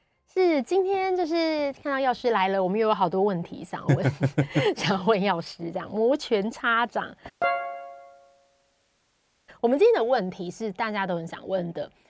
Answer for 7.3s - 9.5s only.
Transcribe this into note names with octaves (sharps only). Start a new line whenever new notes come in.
C#5 F5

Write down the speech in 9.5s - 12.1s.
我们今天的问题是大家都很想问的：